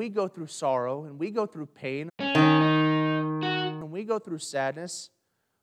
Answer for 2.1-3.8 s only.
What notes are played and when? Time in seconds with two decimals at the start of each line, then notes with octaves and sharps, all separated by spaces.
2.20 C#4
2.35 D#3
2.42 C#4
2.61 D#4
3.43 F#4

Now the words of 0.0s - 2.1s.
we go through sorrow and we go through pain